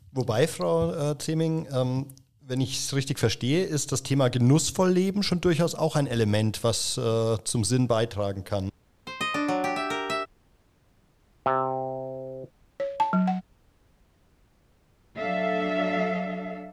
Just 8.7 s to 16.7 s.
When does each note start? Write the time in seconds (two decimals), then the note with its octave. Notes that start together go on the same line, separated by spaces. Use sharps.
9.07 C5
9.21 D#5
9.34 D4
9.48 F#3
9.64 G4
9.76 E5
9.90 A#4
10.10 E5
11.46 C3
12.80 C#5
13.00 A5
13.13 F#3
13.27 F#5
15.18 F#3 D4 A4 E5 F5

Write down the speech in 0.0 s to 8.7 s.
Wobei, Frau äh, Zeming, ähm, wenn ich es richtig verstehe, ist das Thema genussvoll leben schon durchaus auch ein Element, was äh, zum Sinn beitragen kann.